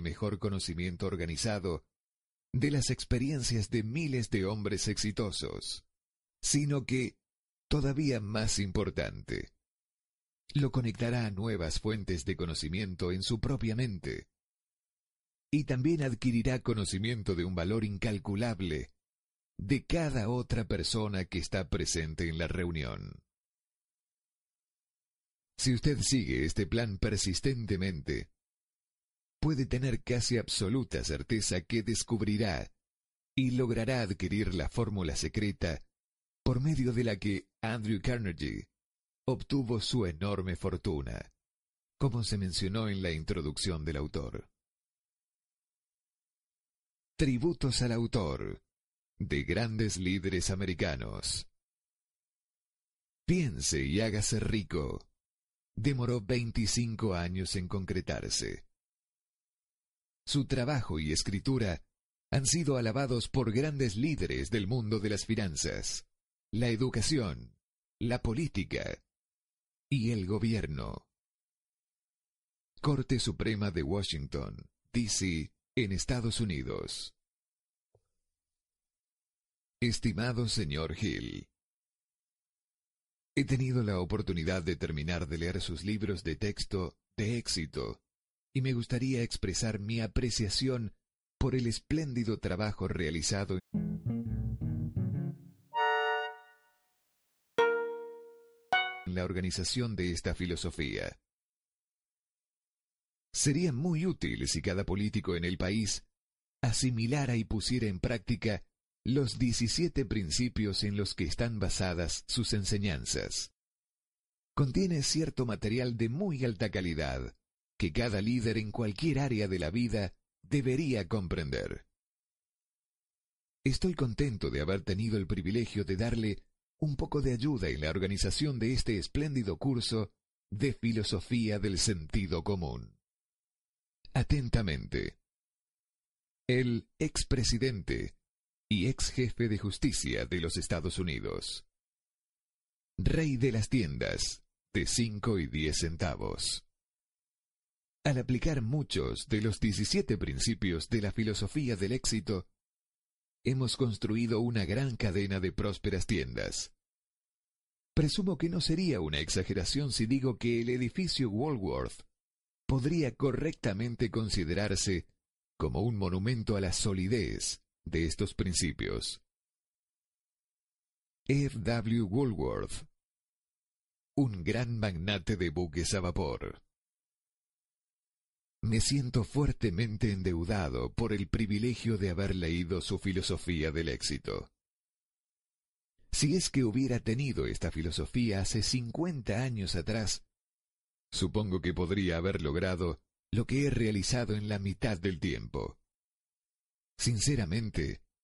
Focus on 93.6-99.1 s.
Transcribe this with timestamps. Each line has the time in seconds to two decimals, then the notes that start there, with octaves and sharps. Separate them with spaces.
93.74 D1 E3 G#3
94.06 A#2 A#3
94.25 B1 A2
94.61 G1 A#2 D#3
94.96 G#2 B2 F#3
95.13 C#3 E3 F3
95.75 A4 D5 F#5 A#5
97.58 A#4
98.73 F#5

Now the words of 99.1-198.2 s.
en la organización de esta filosofía. Sería muy útil si cada político en el país asimilara y pusiera en práctica los 17 principios en los que están basadas sus enseñanzas. Contiene cierto material de muy alta calidad que cada líder en cualquier área de la vida debería comprender. Estoy contento de haber tenido el privilegio de darle un poco de ayuda en la organización de este espléndido curso de filosofía del sentido común. Atentamente. El expresidente y ex jefe de justicia de los Estados Unidos. Rey de las tiendas de 5 y 10 centavos. Al aplicar muchos de los 17 principios de la filosofía del éxito, hemos construido una gran cadena de prósperas tiendas. Presumo que no sería una exageración si digo que el edificio Walworth podría correctamente considerarse como un monumento a la solidez de estos principios. F. W. Woolworth, un gran magnate de buques a vapor. Me siento fuertemente endeudado por el privilegio de haber leído su filosofía del éxito. Si es que hubiera tenido esta filosofía hace cincuenta años atrás, Supongo que podría haber logrado lo que he realizado en la mitad del tiempo. Sinceramente,